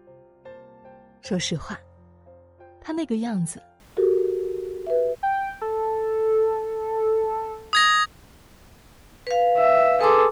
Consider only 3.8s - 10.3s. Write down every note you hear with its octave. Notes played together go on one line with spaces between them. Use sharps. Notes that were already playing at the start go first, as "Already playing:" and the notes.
F#4 G4 A4 A#4
B4 E5
G5
A4
D#6 G#6 A#6
B4 F5
E5
G#4 A4 B4 C6 D6